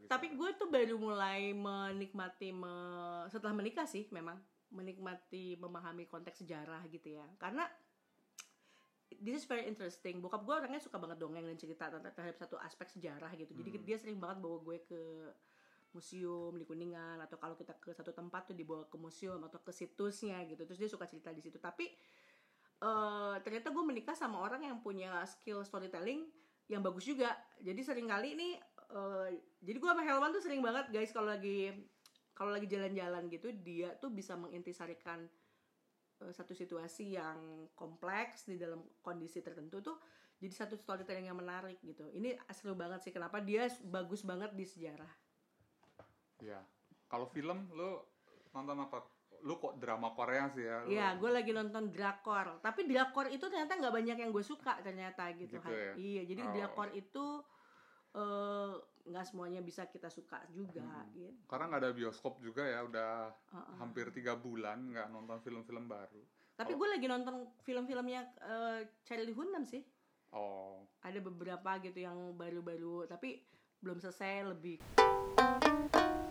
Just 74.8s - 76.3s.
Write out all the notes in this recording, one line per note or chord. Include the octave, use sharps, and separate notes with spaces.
G4 A4 B4
B3 C4
D4 D#4
D#4 F4 F#4